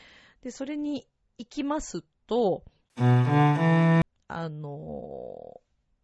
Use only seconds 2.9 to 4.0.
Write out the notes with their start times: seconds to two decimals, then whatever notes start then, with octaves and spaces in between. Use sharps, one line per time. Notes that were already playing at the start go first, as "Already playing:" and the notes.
2.99 B2
3.30 D3
3.60 E3